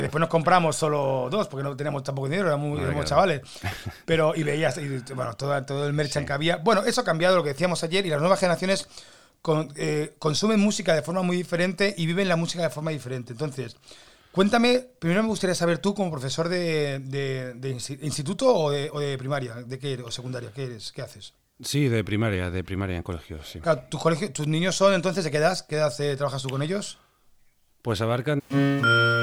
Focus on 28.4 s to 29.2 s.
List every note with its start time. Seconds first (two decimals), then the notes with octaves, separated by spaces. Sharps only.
28.52 C#3
28.83 A#2 F6